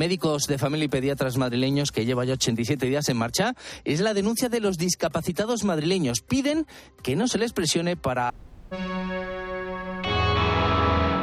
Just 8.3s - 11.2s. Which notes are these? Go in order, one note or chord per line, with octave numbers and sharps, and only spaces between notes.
F#3 C#5
E2 G#2 F#4 G#4
F#2 E3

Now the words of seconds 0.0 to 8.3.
médicos de familia y pediatras madrileños que lleva ya 87 días en marcha es la denuncia de los discapacitados madrileños. Piden que no se les presione para